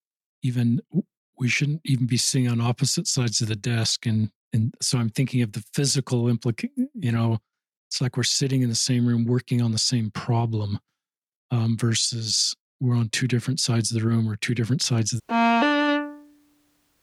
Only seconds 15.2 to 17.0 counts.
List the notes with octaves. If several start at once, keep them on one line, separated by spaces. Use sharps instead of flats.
A#3
D4